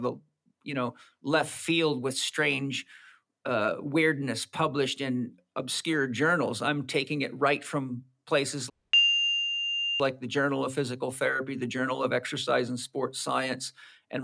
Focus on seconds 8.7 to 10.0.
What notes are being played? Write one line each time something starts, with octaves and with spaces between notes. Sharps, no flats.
F7